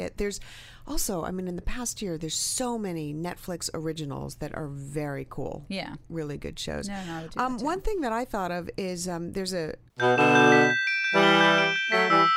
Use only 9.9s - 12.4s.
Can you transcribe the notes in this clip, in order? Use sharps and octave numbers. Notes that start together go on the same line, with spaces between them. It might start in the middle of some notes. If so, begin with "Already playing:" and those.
B2 G6
B2 D3 E7
G6
B6
G6
D7
G6
E3 G3
G7
G6
D7
G6
F#3 A3 B6
E3 G3 E6